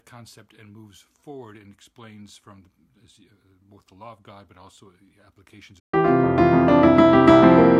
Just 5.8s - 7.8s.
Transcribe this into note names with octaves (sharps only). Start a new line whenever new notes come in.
E3 G4
C3 F4
F2
E3 F4
F2
F2 D4
C2 E4
C3 E4
C3 G4
C2 E4
F3 C4
A#3